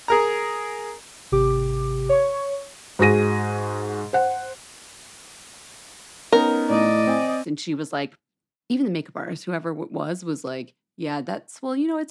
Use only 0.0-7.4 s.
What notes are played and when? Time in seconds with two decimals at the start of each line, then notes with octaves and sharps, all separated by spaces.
0.08 G#4 A#4 A#5
1.32 G#1 C3 G4 D6
2.09 C#5 C#6
2.99 G#2 F#4 G#4 A#6 D#7
4.13 C5 F#5
6.32 B3 C#4 D#4 A#4
6.70 A2 D5 D#5
7.07 C4 G#5